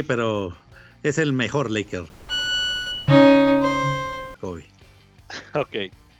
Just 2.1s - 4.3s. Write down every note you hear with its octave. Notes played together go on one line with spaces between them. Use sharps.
F#6
C#3 C#4 D#4
C5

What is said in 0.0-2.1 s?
pero es el mejor Laker,